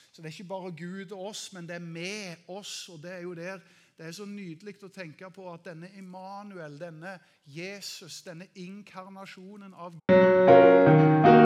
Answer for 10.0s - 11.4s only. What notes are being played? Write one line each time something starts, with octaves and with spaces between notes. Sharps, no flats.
F#3
C#4 F4 A#4
D#3
A#3 D#4 F#4 A#4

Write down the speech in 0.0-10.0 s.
Så Det er ikke bare Gud og oss, men det er med oss. og Det er jo der det er så nydelig å tenke på at denne Immanuel, denne Jesus, denne inkarnasjonen av